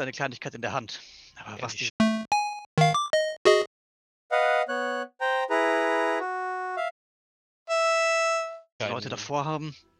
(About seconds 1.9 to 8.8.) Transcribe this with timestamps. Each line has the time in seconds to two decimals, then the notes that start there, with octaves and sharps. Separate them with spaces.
2.00 A3
2.32 G#5
2.78 D#3 F5
2.94 D6
3.13 D#5
3.45 F#4 G#4 D#5
4.31 B4 D#5 F5 F#5
4.68 B3 C#5 F#6
5.21 C5 G5 A#5
5.50 E4 G#4 B4 A#5
6.20 F#4
6.77 E5 F5
7.70 E5